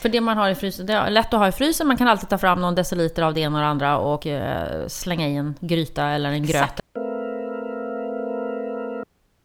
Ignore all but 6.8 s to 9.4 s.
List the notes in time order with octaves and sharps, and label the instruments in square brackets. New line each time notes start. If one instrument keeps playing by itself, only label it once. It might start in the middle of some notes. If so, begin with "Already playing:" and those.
[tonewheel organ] A3 C4 A#4 B4 E5 F5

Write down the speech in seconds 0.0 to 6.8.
För det man har i frysen, det är lätt att ha i frysen, man kan alltid ta fram någon deciliter av det ena och det andra och eh, slänga i en gryta eller en gröt Exakt.